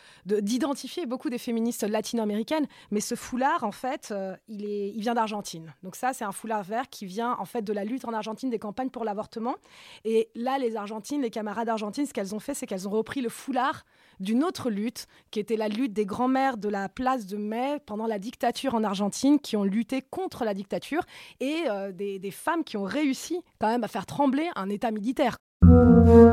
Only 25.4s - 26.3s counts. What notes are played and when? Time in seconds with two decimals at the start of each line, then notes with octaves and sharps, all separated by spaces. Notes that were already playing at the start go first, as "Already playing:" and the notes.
25.62 F2 B3
25.83 A#3
26.04 A#3